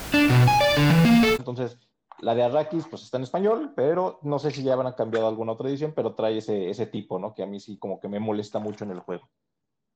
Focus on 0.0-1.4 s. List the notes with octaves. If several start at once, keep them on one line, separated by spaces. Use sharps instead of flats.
D4
B2
G#5
D5
D3
E3
A#3
A4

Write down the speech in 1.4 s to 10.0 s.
Entonces, la de Arrakis, pues está en español, pero no sé si ya habrán cambiado alguna otra edición, pero trae ese, ese tipo, ¿no? Que a mí sí como que me molesta mucho en el juego.